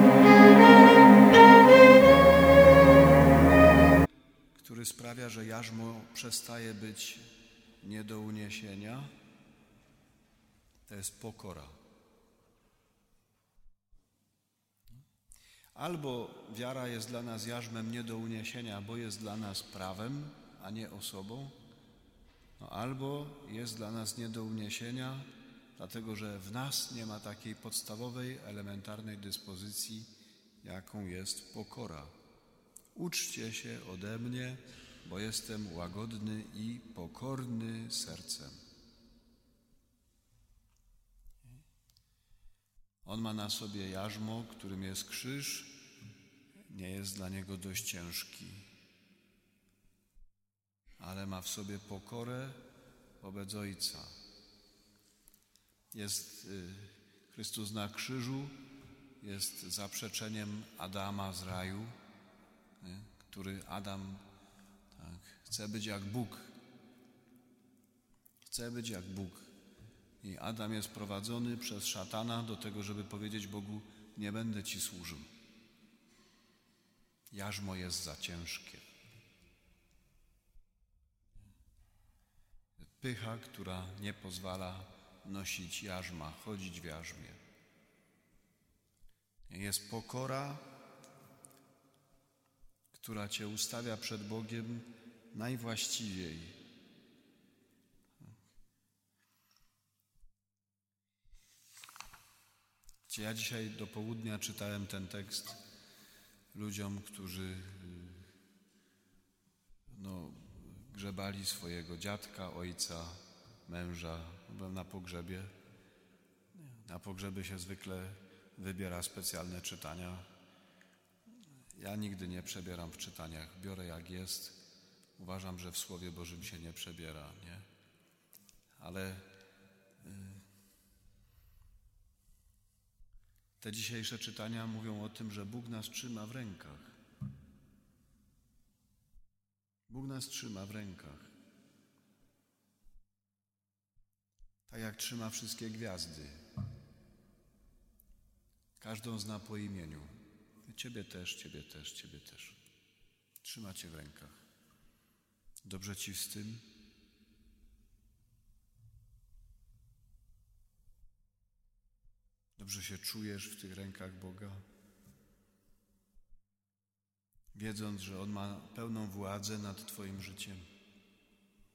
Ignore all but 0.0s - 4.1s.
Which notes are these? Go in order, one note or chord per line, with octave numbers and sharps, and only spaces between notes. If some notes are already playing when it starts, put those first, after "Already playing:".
Already playing: C#3 G#3 C4
G#4
A#4
A#4
C5
D#2 C#3 F3 C#5
D#5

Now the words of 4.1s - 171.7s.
który sprawia, że jarzmo przestaje być nie do uniesienia. To jest pokora. Albo wiara jest dla nas jarzmem nie do uniesienia, bo jest dla nas prawem, a nie osobą, no albo jest dla nas nie do uniesienia, dlatego że w nas nie ma takiej podstawowej, elementarnej dyspozycji, jaką jest pokora. Uczcie się ode mnie, bo jestem łagodny i pokorny sercem. On ma na sobie jarzmo, którym jest krzyż, nie jest dla niego dość ciężki, ale ma w sobie pokorę wobec Ojca. Jest y, Chrystus na krzyżu, jest zaprzeczeniem Adama z raju, nie? który Adam tak, chce być jak Bóg. Chce być jak Bóg. I Adam jest prowadzony przez szatana do tego, żeby powiedzieć Bogu: Nie będę ci służył. Jarzmo jest za ciężkie. Pycha, która nie pozwala nosić jarzma, chodzić w jarzmie. Jest pokora, która Cię ustawia przed Bogiem najwłaściwiej. Ja dzisiaj do południa czytałem ten tekst ludziom, którzy no, grzebali swojego dziadka, ojca, męża. Byłem na pogrzebie. Na pogrzeby się zwykle wybiera specjalne czytania. Ja nigdy nie przebieram w czytaniach, biorę jak jest. Uważam, że w Słowie Bożym się nie przebiera, nie? Ale y, te dzisiejsze czytania mówią o tym, że Bóg nas trzyma w rękach. Bóg nas trzyma w rękach. Tak jak trzyma wszystkie gwiazdy. Każdą zna po imieniu. Ciebie też, Ciebie też, Ciebie też. Trzyma Cię w rękach. Dobrze Ci z tym? Dobrze się czujesz w tych rękach Boga? Wiedząc, że On ma pełną władzę nad Twoim życiem.